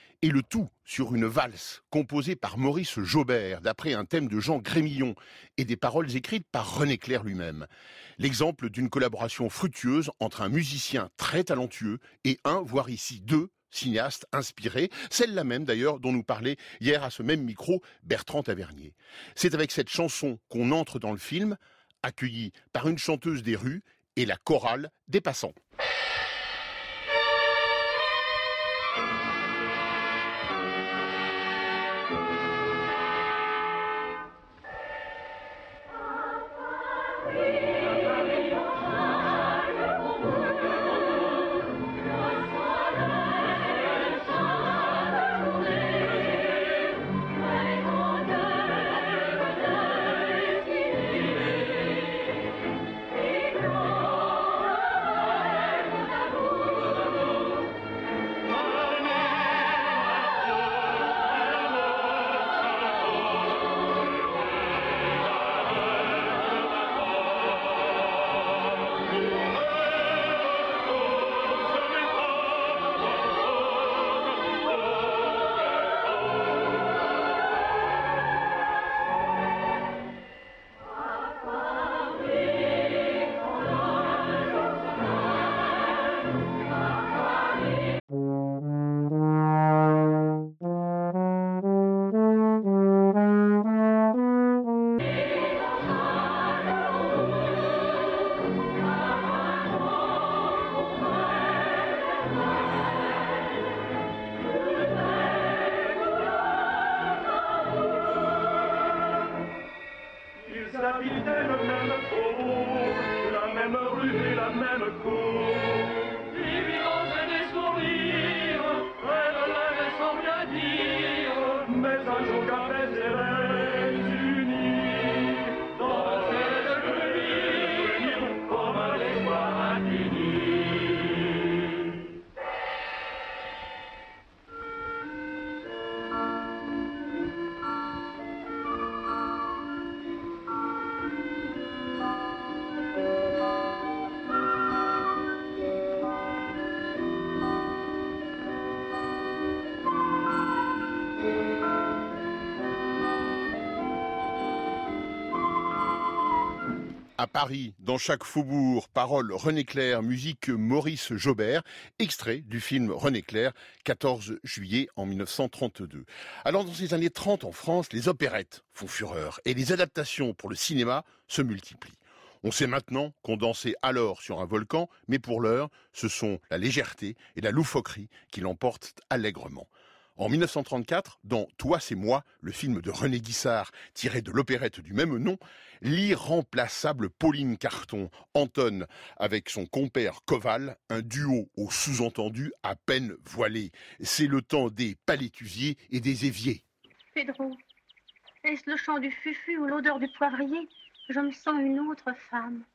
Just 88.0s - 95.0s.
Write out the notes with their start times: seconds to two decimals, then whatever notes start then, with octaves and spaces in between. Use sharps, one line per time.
88.11 C#3
88.62 D3
89.11 D#3
90.63 F3
91.13 F#3
91.63 G3
92.13 A3
92.64 G3
93.14 G#3
93.65 A3
94.14 B3
94.65 A#3